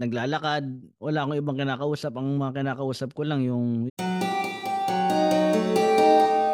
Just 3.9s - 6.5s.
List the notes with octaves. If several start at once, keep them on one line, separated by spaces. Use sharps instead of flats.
F#3
G4
G4
G4
F#3
D#4
F#3
A3
G4
D#4
D#4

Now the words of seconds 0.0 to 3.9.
naglalakad, wala akong ibang kinakausap. Ang mga kinakausap ko lang yung,